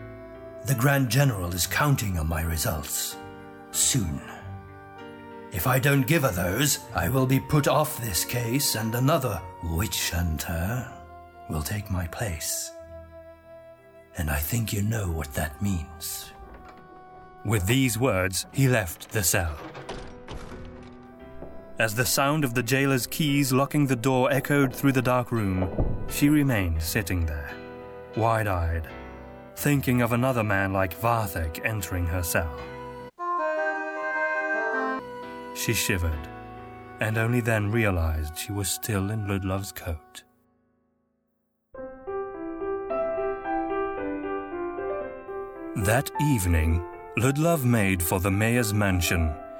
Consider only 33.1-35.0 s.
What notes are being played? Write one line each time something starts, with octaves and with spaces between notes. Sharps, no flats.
F4
D#4
G4
D#4
C5
D#4
G4
A3
C4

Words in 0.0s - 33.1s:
The Grand General is counting on my results. Soon. If I don't give her those, I will be put off this case and another witch hunter will take my place. And I think you know what that means. With these words, he left the cell. As the sound of the jailer's keys locking the door echoed through the dark room, she remained sitting there, wide eyed, thinking of another man like Vathek entering her cell.